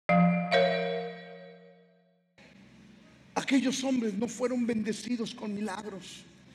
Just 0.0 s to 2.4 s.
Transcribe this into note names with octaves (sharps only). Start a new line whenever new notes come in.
F3 F5
A#4 C#5 E5 F5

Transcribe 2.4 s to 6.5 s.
Aquellos hombres no fueron bendecidos con milagros.